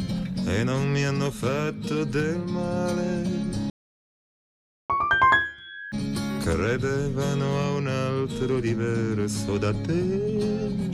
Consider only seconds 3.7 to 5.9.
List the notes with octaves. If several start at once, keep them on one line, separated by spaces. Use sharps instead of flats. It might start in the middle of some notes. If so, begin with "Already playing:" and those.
C#6
D6
G6
C6
G#6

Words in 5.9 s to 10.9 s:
credevano a un altro diverso da te.